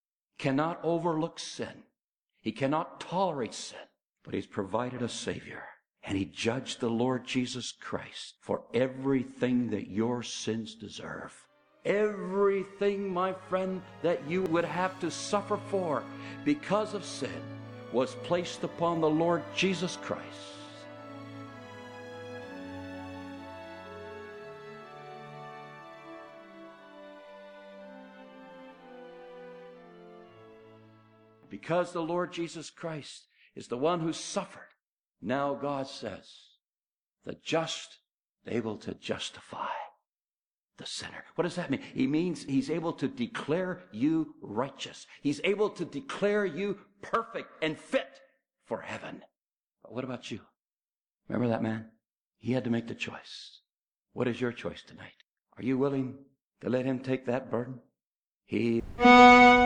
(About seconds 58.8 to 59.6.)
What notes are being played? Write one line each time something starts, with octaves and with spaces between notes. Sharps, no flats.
B3 F#5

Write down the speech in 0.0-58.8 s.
cannot overlook sin. He cannot tolerate sin, but he's provided a savior and he judged the Lord Jesus Christ for everything that your sins deserve. Everything, my friend, that you would have to suffer for because of sin was placed upon the Lord Jesus Christ. Because the Lord Jesus Christ is the one who suffered, now God says, the just able to justify the sinner. What does that mean? He means he's able to declare you righteous. He's able to declare you perfect and fit for heaven. But what about you? Remember that man? He had to make the choice. What is your choice tonight? Are you willing to let him take that burden? He